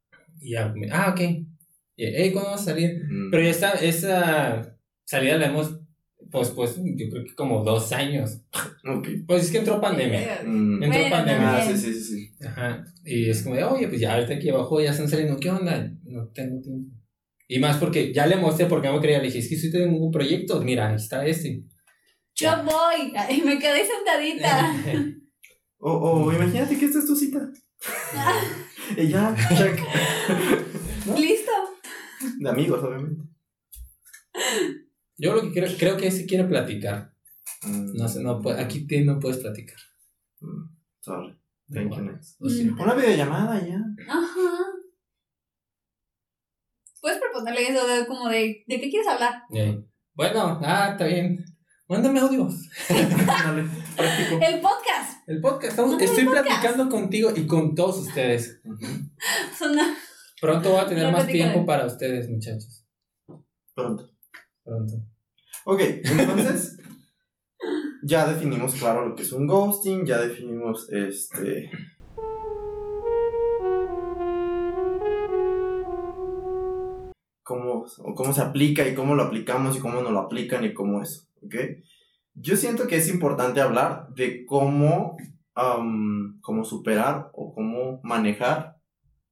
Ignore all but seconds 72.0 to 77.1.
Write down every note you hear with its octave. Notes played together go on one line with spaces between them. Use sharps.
A4
G#4
A#4
A#4
F#4
F4
F4
F#4
G#4
F#4
F4
F#4
F#4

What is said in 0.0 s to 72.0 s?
Y ya, ah, ok. Y, hey, ¿cuándo vamos a salir? mm. Pero ya está, esa salida la hemos, pues, pues, yo creo que como dos años. Ok. Pues es que entró pandemia. Mm. Entró Bueno, pandemia. Ah, sí, sí, sí, sí. Ajá. Y es como de, oye, pues ya ahorita aquí abajo ya están saliendo. ¿Qué onda? No tengo tiempo. Y más porque ya le mostré porque no me quería. Le dije, es que si tengo un proyecto, mira, ahí está este. Yo voy. Y me quedé sentadita. O, o imagínate que esta es tu cita. y ya, check. Listo. De amigos, obviamente. Yo lo que creo, creo que sí quiere platicar. Mm. No sé, no puede- aquí te- no puedes platicar. Mm, Sorry. Thank you, next. Lo siento. Una videollamada ya. Ajá. Puedes proponerle eso de como de, ¿de qué quieres hablar? Bueno, ah, está bien. Mándame audios. Dale. El podcast. El podcast, estamos- estoy podcast. platicando contigo y con todos ustedes. Pronto voy a tener No más tiempo de- para ustedes, muchachos. Pronto. Pronto. Ok, entonces ya definimos claro lo que es un ghosting, ya definimos este